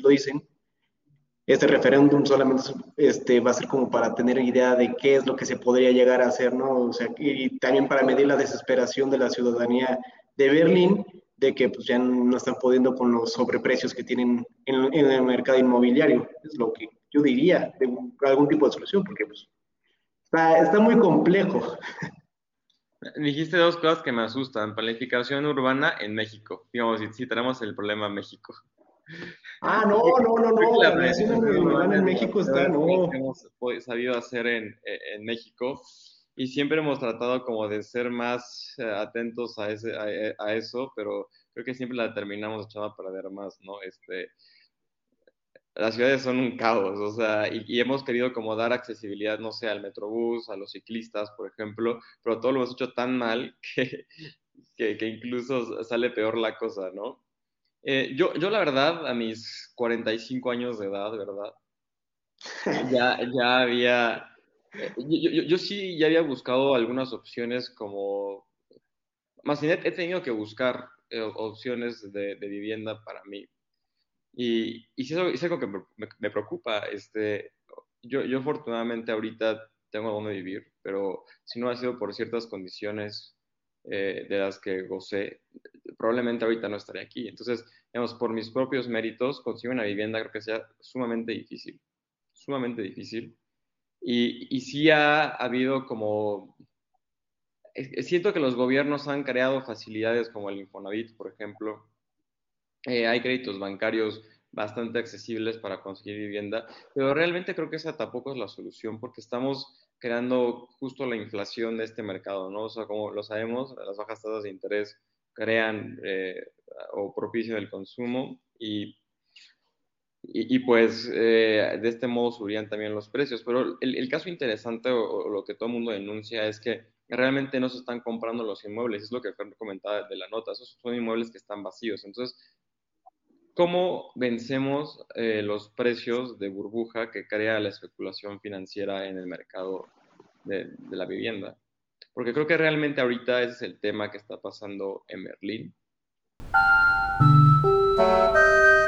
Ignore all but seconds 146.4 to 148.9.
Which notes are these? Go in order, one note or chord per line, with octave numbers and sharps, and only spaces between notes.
G5 A5 F6 F#6
B2 D3 E6
G4 E6
F#3 A3
D#5 G6
G6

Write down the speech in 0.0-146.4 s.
lo dicen, este referéndum solamente este, va a ser como para tener idea de qué es lo que se podría llegar a hacer, ¿no? O sea, y también para medir la desesperación de la ciudadanía de Berlín, de que pues ya no están pudiendo con los sobreprecios que tienen en, el mercado inmobiliario. Es lo que yo diría, de algún tipo de solución, porque pues está, está muy complejo. Dijiste dos cosas que me asustan. Planificación urbana en México. Digamos, si, tenemos el problema México. Ah, no, no, no, no. La planificación urbana en México está, no. Hemos sabido hacer en, en, México y siempre hemos tratado como de ser más eh, atentos a, ese, a, a, eso, pero creo que siempre la terminamos echando a perder más, ¿no? Este, las ciudades son un caos, o sea, y, hemos querido como dar accesibilidad, no sé, al metrobús, a los ciclistas, por ejemplo, pero todo lo hemos hecho tan mal que, que, incluso sale peor la cosa, ¿no? Eh, yo, yo, la verdad, a mis 45 años de edad, ¿verdad? Ya, ya había, eh, yo, yo, yo, sí ya había buscado algunas opciones como, más bien he tenido que buscar eh, opciones de, de vivienda para mí, y, y sí es algo, que me, preocupa. Este, yo, yo afortunadamente ahorita tengo donde vivir, pero si no ha sido por ciertas condiciones eh, de las que gocé, probablemente ahorita no estaré aquí. Entonces, digamos, por mis propios méritos, conseguir una vivienda creo que sea sumamente difícil, sumamente difícil. Y, y sí ha, habido como... Siento que los gobiernos han creado facilidades como el Infonavit, por ejemplo, eh, hay créditos bancarios bastante accesibles para conseguir vivienda, pero realmente creo que esa tampoco es la solución porque estamos creando justo la inflación de este mercado, ¿no? O sea, como lo sabemos, las bajas tasas de interés crean eh, o propician el consumo y, y, pues eh, de este modo subirían también los precios. Pero el, caso interesante o, lo que todo el mundo denuncia es que realmente no se están comprando los inmuebles, es lo que comentaba de la nota, esos son inmuebles que están vacíos. Entonces, ¿Cómo vencemos eh, los precios de burbuja que crea la especulación financiera en el mercado de, la vivienda? Porque creo que realmente ahorita ese es el tema que está pasando en Berlín